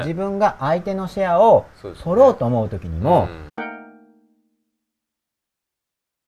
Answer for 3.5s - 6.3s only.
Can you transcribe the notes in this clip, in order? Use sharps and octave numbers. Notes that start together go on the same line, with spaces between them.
A3 A#3 D#4 A#4 F#5 G5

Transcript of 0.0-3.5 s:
自分が相手のシェアを取ろうと思う時にも